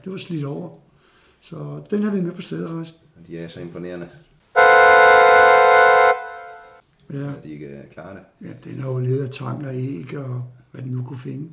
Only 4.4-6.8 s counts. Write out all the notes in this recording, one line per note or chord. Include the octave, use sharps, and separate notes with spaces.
A4 B4 C5 F5 F#5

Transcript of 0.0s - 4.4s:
Det var slidt over. Så den har vi med på slæderejsen. Og De er så imponerende,